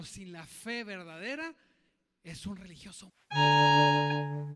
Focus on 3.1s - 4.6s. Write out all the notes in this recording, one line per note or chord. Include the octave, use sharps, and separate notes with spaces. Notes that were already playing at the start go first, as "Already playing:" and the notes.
D3 G#5 A#5